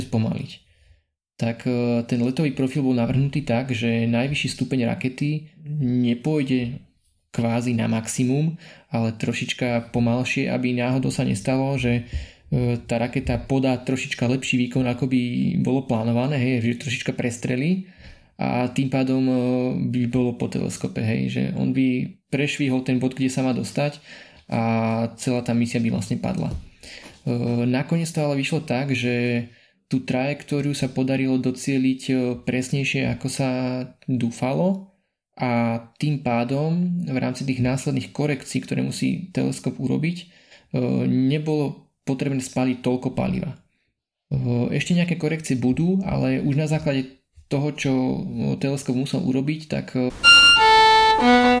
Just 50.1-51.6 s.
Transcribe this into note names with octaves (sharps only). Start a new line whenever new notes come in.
F6
A4
B3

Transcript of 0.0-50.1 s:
spomaliť. Tak e, ten letový profil bol navrhnutý tak, že najvyšší stupeň rakety nepôjde kvázi na maximum, ale trošička pomalšie, aby náhodou sa nestalo, že E, tá raketa podá trošička lepší výkon, ako by bolo plánované, hej, že trošička prestrelí a tým pádom e, by bolo po teleskope, hej, že on by prešvihol ten bod, kde sa má dostať a celá tá misia by vlastne padla. E, nakoniec to ale vyšlo tak, že tú trajektóriu sa podarilo docieliť presnejšie, ako sa dúfalo a tým pádom v rámci tých následných korekcií, ktoré musí teleskop urobiť, nebolo potrebné spáliť toľko paliva. Ešte nejaké korekcie budú, ale už na základe toho, čo teleskop musel urobiť, tak